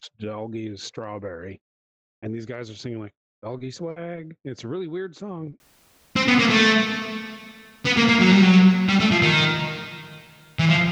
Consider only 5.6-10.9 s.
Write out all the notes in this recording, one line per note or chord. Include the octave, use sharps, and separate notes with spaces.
C4
B3
A#3
A3
B3
A#3
A#3
F#3
G3
F#3
G3
A3
F3
D#3
E3
F3